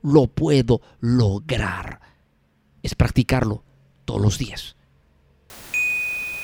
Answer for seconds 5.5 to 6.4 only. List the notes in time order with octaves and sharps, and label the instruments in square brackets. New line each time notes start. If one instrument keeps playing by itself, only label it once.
[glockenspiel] D#7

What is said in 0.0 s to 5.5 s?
lo puedo lograr, es practicarlo todos los días